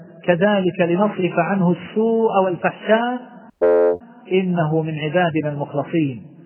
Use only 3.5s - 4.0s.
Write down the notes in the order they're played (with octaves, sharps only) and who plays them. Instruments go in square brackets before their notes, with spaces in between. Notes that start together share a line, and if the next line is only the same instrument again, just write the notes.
[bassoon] F2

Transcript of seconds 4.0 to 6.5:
إنه من عبادنا المخلصين.